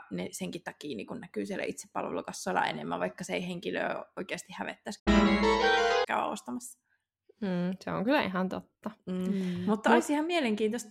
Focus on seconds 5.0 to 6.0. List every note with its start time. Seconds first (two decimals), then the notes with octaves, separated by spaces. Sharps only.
5.07 A#1 G3 G#3 E4 B5 A#6
5.25 C#5 C7
5.42 A4 A#5 B5 C#6
5.59 A#4 B4 G5 G6
5.77 F5 C6 F#6
5.90 G#4 B4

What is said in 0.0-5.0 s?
ne senkin takia niin kun näkyy siellä itsepalvelukassoilla enemmän, vaikka se ei henkilö oikeasti hävettäisi